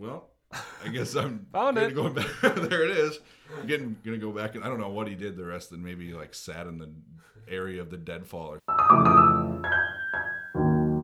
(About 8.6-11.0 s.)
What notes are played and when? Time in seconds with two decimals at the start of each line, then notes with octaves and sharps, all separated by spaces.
8.68 E6
8.79 D#6
8.90 F2 C#3 E3 A3 D6
9.05 D#6
9.17 E6
9.64 G#6
9.72 G6
10.14 G#6
10.54 D#2 D#3 F#3 A#3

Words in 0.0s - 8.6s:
"Well, I guess I'm Found gonna it. Go back. there it is. I'm getting gonna go back, and I don't know what he did the rest of. the Maybe he, like sat in the area of the deadfall or